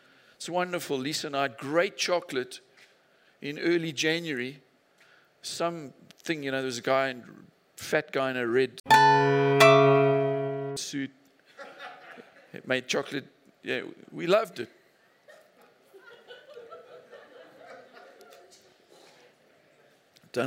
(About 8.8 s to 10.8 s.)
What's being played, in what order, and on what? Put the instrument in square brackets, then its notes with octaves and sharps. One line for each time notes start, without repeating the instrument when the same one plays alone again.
[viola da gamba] C#3 [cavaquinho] B4 A5
[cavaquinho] E5 C#6 D6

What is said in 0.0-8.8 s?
It's wonderful. Lisa and I had great chocolate in early January. Something, you know, there was a guy, in, fat guy in a red